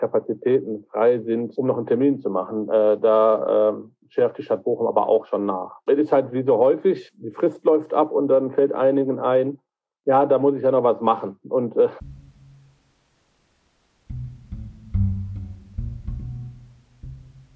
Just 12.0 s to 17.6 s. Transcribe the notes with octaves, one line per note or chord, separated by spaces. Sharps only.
C#3
B2
A2
G2
F#2
A#2
A#2
B2
C3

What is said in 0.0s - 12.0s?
Kapazitäten frei sind, um noch einen Termin zu machen. Äh, da äh, schärft die Stadt Bochum aber auch schon nach. Es ist halt wie so häufig, die Frist läuft ab und dann fällt einigen ein, ja, da muss ich ja noch was machen. Und äh,